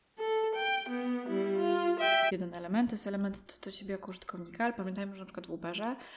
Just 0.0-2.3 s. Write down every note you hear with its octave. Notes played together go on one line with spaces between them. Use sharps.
A4
G5
B3
G3 E4
F4
E5 G5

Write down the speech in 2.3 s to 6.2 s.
jeden element, to jest element do ciebie jako użytkownika, ale pamiętajmy, że na przykład w Uberze